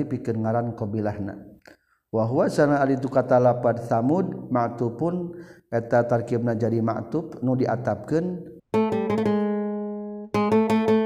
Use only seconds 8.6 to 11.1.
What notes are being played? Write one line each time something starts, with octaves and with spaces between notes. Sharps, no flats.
A3
G3
G#3
A3
G#3
G#3
A3
A3
A3